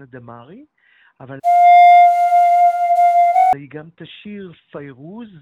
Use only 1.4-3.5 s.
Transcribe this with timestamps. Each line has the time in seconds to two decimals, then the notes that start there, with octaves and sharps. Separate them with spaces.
1.45 F5
2.96 F5
3.34 F#5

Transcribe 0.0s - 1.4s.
דמארי, אבל